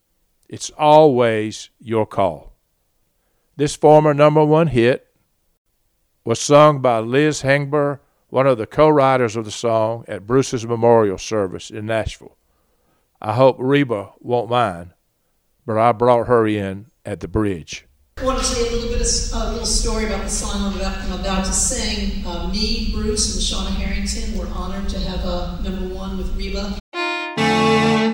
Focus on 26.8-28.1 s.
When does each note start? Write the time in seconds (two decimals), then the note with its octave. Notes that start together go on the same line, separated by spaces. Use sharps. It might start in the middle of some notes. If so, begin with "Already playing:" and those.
26.94 D#4 F4
27.38 F2 D3 A3 G#5 E7